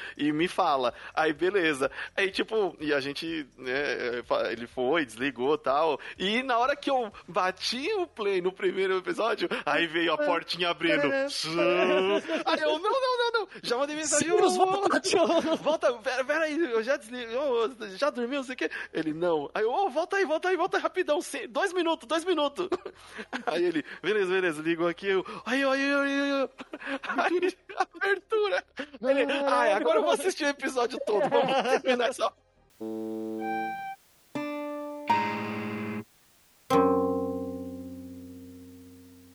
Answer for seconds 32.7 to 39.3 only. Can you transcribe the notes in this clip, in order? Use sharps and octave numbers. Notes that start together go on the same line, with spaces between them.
A2
G5
D4
A2 G#3 A#5
F#2 C4